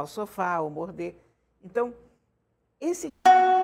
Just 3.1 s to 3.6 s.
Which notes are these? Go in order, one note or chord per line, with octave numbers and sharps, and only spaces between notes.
F#4